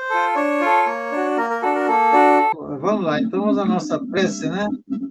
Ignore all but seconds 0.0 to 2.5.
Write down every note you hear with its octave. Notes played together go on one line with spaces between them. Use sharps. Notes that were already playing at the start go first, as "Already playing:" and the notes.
Already playing: C5
F4 A4
D4 C#5
F4 A4
A#3
D4 F#4
A#3 A#4
A#4
D4 F#4 A4
A#4
A#3 A4
D4 F#4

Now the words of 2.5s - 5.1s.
Vamos lá, então vamos à nossa prece, né?